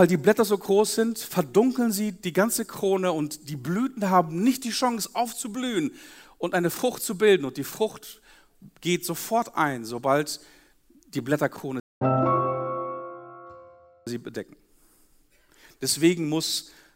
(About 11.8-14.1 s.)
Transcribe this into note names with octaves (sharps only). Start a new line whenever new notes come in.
C3 C4 D#5 E5 E6
F4 C5 C#6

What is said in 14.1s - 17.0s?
sie bedecken. Deswegen muss